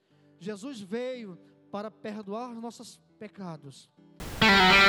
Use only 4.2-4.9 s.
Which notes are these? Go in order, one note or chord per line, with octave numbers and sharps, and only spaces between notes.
A3
G3
F#3
G3